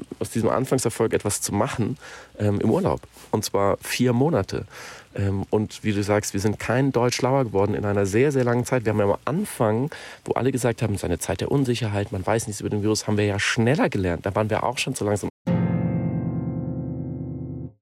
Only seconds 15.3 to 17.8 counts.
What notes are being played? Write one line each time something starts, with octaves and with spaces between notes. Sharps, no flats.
E2 A2 C3 D#3 F3